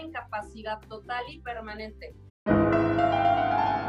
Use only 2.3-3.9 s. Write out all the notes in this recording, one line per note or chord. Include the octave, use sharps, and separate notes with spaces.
G#1 G#2 E3 G#3 D#5
E5
F5
G5
F5
F#5
G#5
A5
G#5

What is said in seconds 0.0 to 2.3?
incapacidad total y permanente